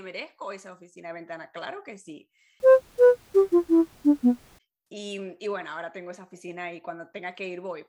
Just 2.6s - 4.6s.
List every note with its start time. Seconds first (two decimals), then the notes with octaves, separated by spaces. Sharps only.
2.64 C5
2.99 B4
3.35 G4
3.52 F4
3.70 E4
4.05 D4
4.23 B3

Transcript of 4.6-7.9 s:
Y, y, bueno, ahora tengo esa oficina y cuando tenga que ir voy.